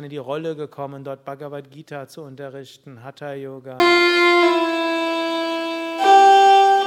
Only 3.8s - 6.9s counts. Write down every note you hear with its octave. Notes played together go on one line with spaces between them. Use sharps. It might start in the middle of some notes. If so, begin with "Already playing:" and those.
Already playing: F4
E4
G4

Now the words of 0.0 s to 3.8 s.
in die Rolle gekommen, dort Bhagavad Gita zu unterrichten, Hatha Yoga